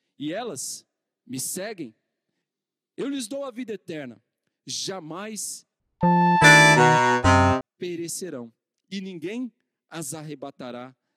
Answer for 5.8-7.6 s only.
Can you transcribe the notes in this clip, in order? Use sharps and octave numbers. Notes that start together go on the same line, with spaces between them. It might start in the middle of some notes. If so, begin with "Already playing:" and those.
F3 A5
D2 D#3 E4 D5
B2 A#5
F#2 C3 D#5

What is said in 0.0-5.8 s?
e elas me seguem. Eu lhes dou a vida eterna, jamais